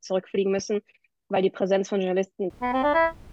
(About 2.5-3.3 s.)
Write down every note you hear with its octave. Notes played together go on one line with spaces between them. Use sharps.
B3
C4
D4
E4